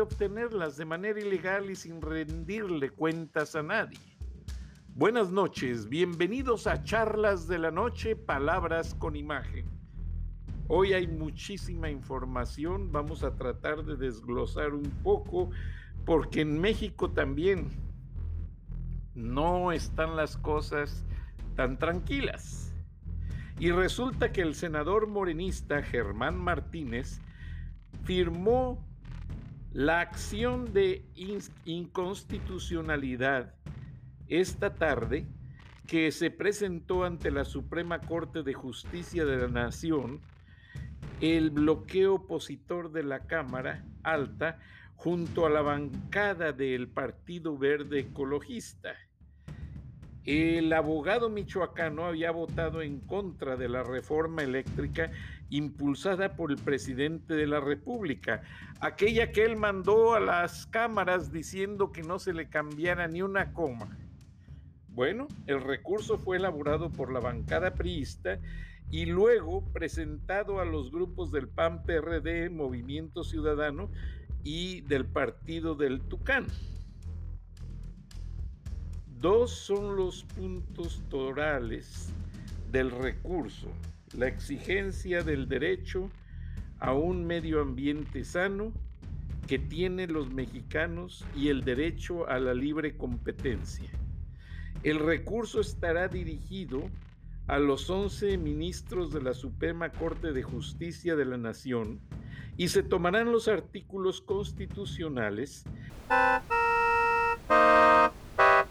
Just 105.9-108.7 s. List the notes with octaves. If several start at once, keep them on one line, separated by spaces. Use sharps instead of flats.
C4 B4 A5
A#4 E6
A#3 D#4 C5 D#5
G4 B4 C#5 D#5 E5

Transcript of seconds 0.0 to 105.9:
obtenerlas de manera ilegal y sin rendirle cuentas a nadie. Buenas noches, bienvenidos a Charlas de la Noche, Palabras con Imagen. Hoy hay muchísima información, vamos a tratar de desglosar un poco, porque en México también no están las cosas tan tranquilas. Y resulta que el senador morenista Germán Martínez firmó la acción de inconstitucionalidad esta tarde que se presentó ante la Suprema Corte de Justicia de la Nación el bloqueo opositor de la Cámara Alta junto a la bancada del Partido Verde Ecologista. El abogado michoacano había votado en contra de la reforma eléctrica impulsada por el presidente de la República, aquella que él mandó a las cámaras diciendo que no se le cambiara ni una coma. Bueno, el recurso fue elaborado por la bancada priista y luego presentado a los grupos del PAN PRD, Movimiento Ciudadano y del Partido del Tucán. Dos son los puntos torales del recurso, la exigencia del derecho a un medio ambiente sano que tienen los mexicanos y el derecho a la libre competencia. El recurso estará dirigido a los 11 ministros de la Suprema Corte de Justicia de la Nación y se tomarán los artículos constitucionales